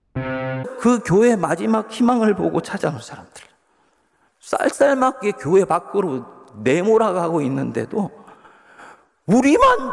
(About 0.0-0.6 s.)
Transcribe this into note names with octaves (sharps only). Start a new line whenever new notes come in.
C3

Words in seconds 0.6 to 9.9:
그 교회 마지막 희망을 보고 찾아온 사람들, 쌀쌀맞게 교회 밖으로 내몰아가고 있는데도 우리만